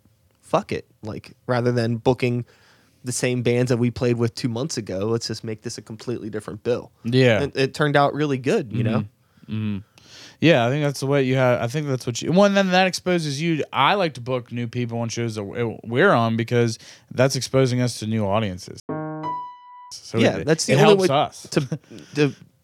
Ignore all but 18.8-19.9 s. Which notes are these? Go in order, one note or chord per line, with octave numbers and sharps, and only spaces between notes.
D#3
B5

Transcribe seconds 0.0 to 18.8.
fuck it, like rather than booking the same bands that we played with two months ago, let's just make this a completely different bill. Yeah. it, it turned out really good. You know. Mm-hmm. Mm-hmm. Yeah, I think that's the way you have. I think that's what you. Well, and then that exposes you. I like to book new people on shows that we- we're on because that's exposing us to new audiences.